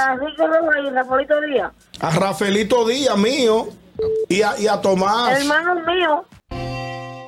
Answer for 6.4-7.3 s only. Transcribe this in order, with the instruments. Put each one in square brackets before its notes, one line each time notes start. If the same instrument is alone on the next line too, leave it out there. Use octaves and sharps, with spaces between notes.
[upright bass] B2 [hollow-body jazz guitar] C4 F4 [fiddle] G4 C5